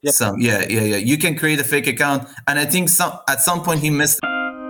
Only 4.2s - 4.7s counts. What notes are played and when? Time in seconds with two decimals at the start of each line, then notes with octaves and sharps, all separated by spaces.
4.23 C4 D#4 F5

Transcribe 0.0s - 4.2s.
Yep. Some, yeah, yeah, yeah. You can create a fake account, and I think some at some point he messed